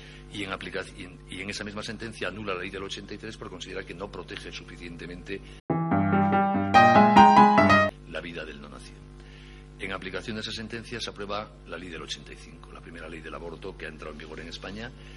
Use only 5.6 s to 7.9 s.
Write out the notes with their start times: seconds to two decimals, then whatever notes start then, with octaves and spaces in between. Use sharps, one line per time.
5.70 E3
5.91 G2
6.12 G3
6.32 G3
6.54 G2
6.74 A#2 D#5 G5
6.95 G#3 E5 G#5
7.16 G#3 G5 A#5
7.37 G#3 G#5 B5
7.57 G2 E5
7.70 D#5